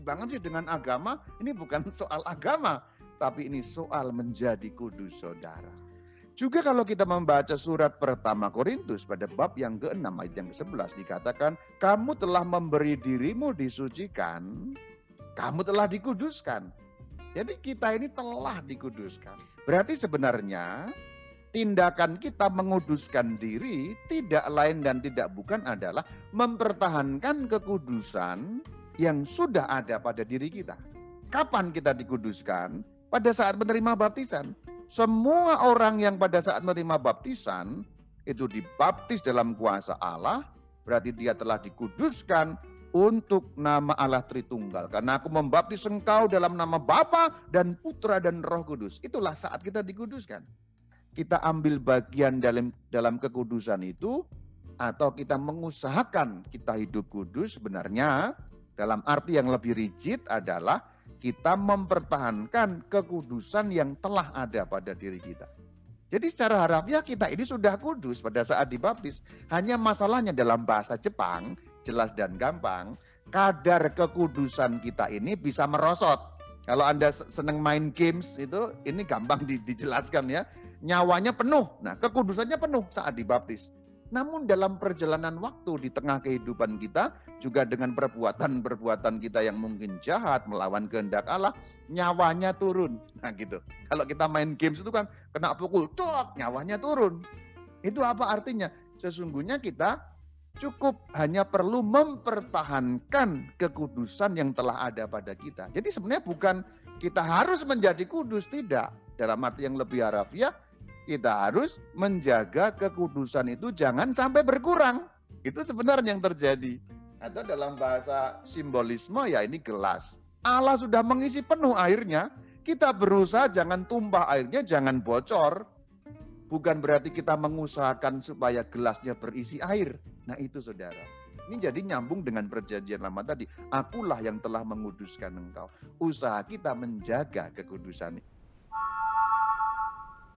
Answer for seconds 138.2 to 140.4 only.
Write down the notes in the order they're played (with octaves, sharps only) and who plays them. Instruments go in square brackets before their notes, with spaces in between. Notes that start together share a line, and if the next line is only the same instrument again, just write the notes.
[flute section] A5 C#6 E6 F6